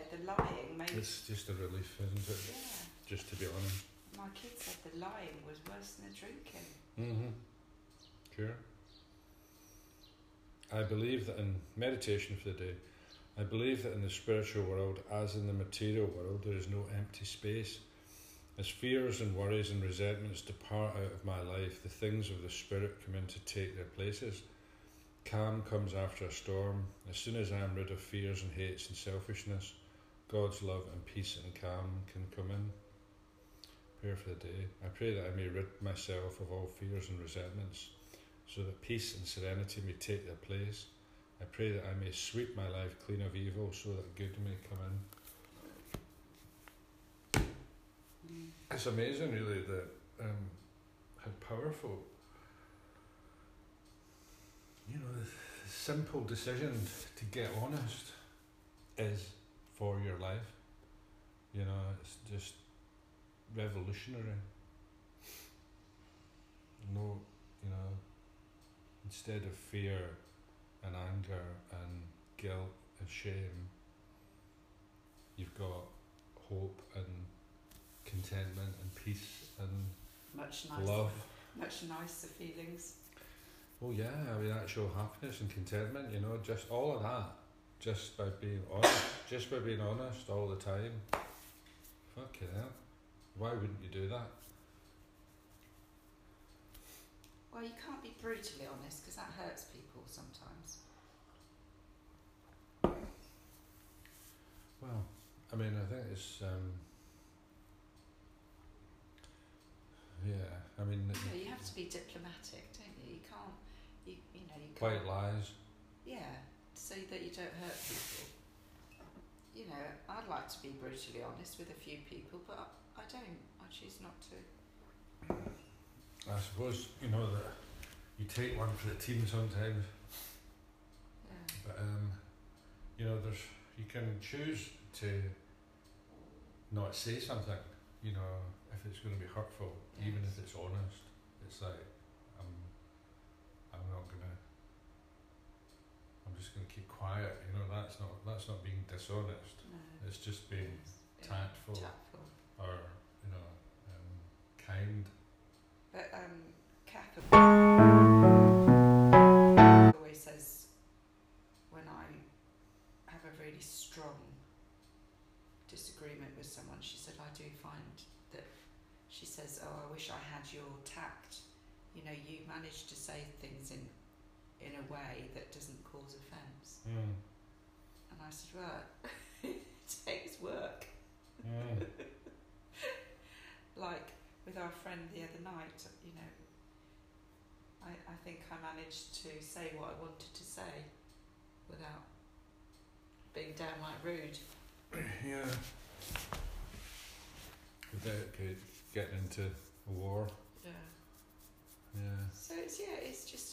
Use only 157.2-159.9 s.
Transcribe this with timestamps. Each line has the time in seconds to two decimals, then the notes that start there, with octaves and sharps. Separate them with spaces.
157.32 G#3 A5 C#6
157.78 A2
158.23 F#3
158.68 B2
159.13 F#3 G#5 B5
159.57 A2 F#5 A5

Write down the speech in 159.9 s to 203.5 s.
always says when I have a really strong disagreement with someone, she said, I do find says, Oh, I wish I had your tact. You know, you manage to say things in in a way that doesn't cause offence. Mm. And I said, Well, it takes work. Mm. Like with our friend the other night, you know, I, I think I managed to say what I wanted to say without being downright rude. Yeah. Without ge- getting into a war. Yeah. Yeah. So it's yeah, it's just